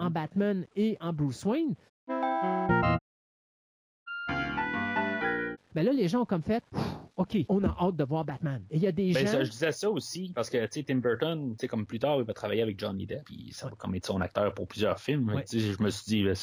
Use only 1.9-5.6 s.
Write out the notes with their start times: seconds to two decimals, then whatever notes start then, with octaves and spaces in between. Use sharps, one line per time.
2.09 C4 E4
2.23 G5
2.42 F#3
2.69 A#2 F3 A#4
2.83 E2 A#2 E3 D#5 F5 C6 E6
4.07 F6
4.29 E1 C#2 F5
4.57 B4 A5
4.73 G2 A#3
4.96 G2 A3 A5 F#6
5.21 A#1 A#4 G5 F#6 G#6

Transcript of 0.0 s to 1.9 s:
en Batman et en Bruce Wayne,